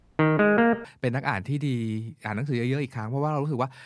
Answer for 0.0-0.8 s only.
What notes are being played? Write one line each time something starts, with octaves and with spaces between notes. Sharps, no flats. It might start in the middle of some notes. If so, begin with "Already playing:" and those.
D#3
G#3
A#3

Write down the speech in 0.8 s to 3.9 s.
เป็นนักอ่านที่ดีอ่านหนังสือเยอะๆอีกครั้งเพราะว่าเรารู้สึกว่า